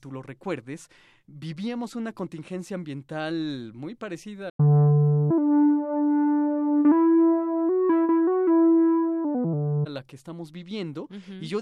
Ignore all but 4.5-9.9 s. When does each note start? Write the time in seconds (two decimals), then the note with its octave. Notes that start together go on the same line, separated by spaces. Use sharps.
4.59 D3
5.30 E4
5.38 D4
6.85 D4
6.92 E4
7.69 F#4
7.89 E4
8.09 E4
8.27 F#4
8.47 E4
9.24 D4
9.34 B3
9.44 E3
9.53 D3